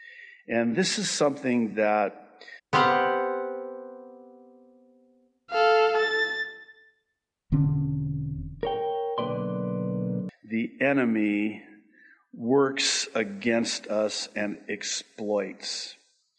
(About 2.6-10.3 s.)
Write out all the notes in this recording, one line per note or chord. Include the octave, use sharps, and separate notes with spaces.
B3 C4 G4 F5 F#5
A4 F5
A6
E1 D3 C4 C#4
A#4 C#5 G5
B1 D3 A#3 B4 D5 C6